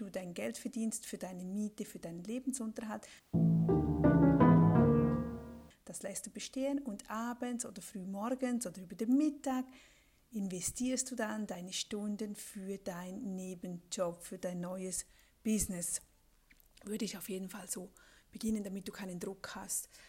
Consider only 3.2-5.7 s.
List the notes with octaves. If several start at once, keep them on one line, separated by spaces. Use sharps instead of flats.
A1 A2 E3
D#2 D3 G4
C#2 C#3 E3 D4
C#4
A1 G#2 E3 B3
D2 D3 A#3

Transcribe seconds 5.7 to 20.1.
das lässt du bestehen und abends oder früh morgens oder über den Mittag investierst du dann deine Stunden für deinen Nebenjob, für dein neues Business. Würde ich auf jeden Fall so beginnen, damit du keinen Druck hast.